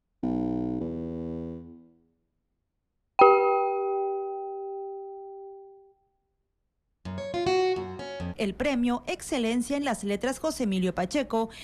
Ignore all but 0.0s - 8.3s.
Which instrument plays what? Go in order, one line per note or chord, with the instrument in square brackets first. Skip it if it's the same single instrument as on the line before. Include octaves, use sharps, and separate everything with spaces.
[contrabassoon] B1
E2
[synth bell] G4 G5
[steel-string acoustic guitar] F#2
C#5
F4
F#4
F#2
C#4
F2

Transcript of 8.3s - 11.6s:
el premio Excelencia en las Letras José Emilio Pacheco